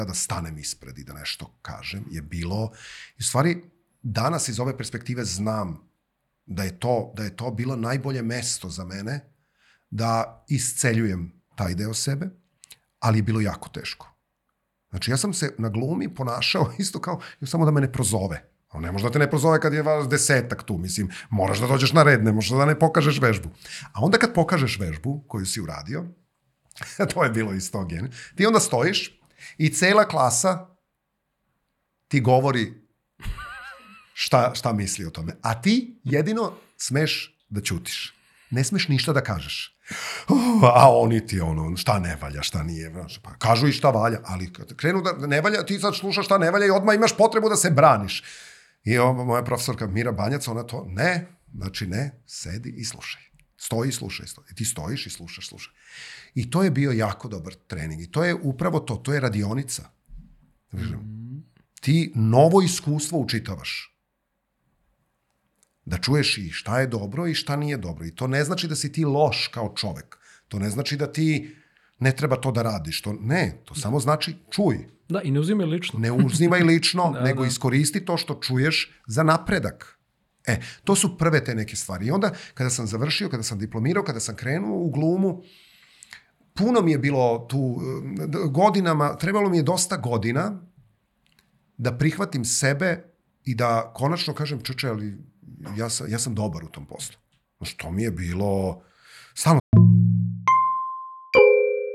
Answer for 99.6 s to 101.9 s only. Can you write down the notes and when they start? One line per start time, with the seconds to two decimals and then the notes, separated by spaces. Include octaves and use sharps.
99.73 A2 F3
100.48 C6
101.34 G#4 B4 C5 D7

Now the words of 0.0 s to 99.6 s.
da stanem ispred i da nešto kažem, je bilo, i u stvari, danas iz ove perspektive znam da je to, da je to bilo najbolje mesto za mene da isceljujem taj deo sebe, ali je bilo jako teško. Znači, ja sam se na glumi ponašao isto kao, samo da me ne prozove. On ne može da te ne prozove kad je vas desetak tu, mislim, moraš da dođeš na red, ne možeš da ne pokažeš vežbu. A onda kad pokažeš vežbu koju si uradio, to je bilo isto gen, ti onda stojiš i cela klasa ti govori šta, šta misli o tome. A ti jedino smeš da ćutiš. Ne smeš ništa da kažeš. a oni ti ono, šta ne valja, šta nije. Pa kažu i šta valja, ali kad krenu da ne valja, ti sad slušaš šta ne valja i odmah imaš potrebu da se braniš. I ova moja profesorka Mira Banjac, ona to, ne, znači ne, sedi i slušaj. Stoji i slušaj. Stoji. I ti stojiš i slušaš, slušaj. I to je bio jako dobar trening. I to je upravo to, to je radionica. Mm. Ti novo iskustvo učitavaš da čuješ i šta je dobro i šta nije dobro. I to ne znači da si ti loš kao čovek. To ne znači da ti ne treba to da radiš. To, ne, to samo znači čuj. Da, i ne uzimaj lično. Ne uzimaj lično, da, nego da. iskoristi to što čuješ za napredak. E, to su prve te neke stvari. I onda, kada sam završio, kada sam diplomirao, kada sam krenuo u glumu, puno mi je bilo tu godinama, trebalo mi je dosta godina da prihvatim sebe i da konačno kažem, čuče, ali ja sam, ja sam dobar u tom poslu. Znaš, to mi je bilo, stalno